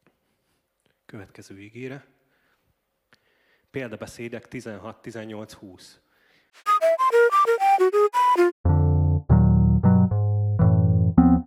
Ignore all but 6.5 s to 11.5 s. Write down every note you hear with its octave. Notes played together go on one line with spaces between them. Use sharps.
D#6
E5
C6
A#4
D6
A#4
G5
F#4
G#4
B5
F4
F2 D3
D#2 A#2 D#3 F#3
G2 B2 F#3
G#2
F#2 A2 E3
D#2 F3 B3 C4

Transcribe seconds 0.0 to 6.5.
következő ígére. Példabeszédek 16-18-20.